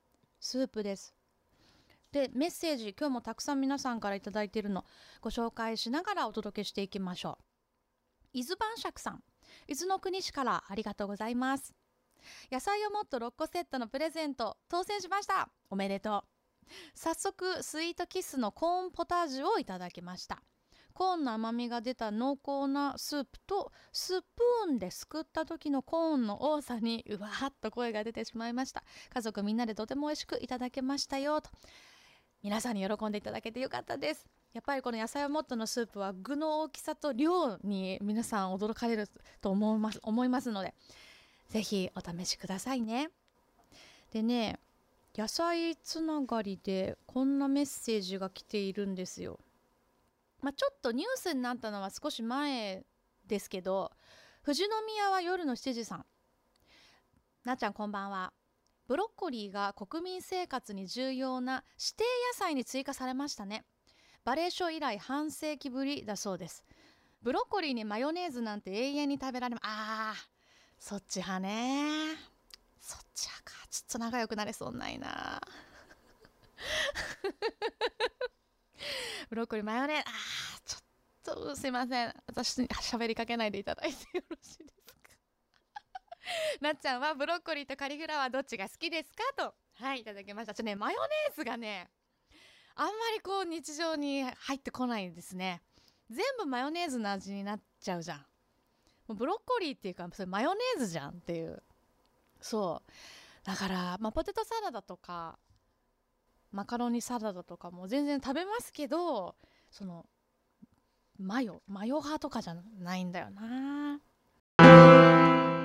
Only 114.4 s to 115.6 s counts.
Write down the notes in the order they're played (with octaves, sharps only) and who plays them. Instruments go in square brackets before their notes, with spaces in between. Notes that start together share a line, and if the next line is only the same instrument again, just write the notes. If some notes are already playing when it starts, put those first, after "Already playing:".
[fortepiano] E3 C4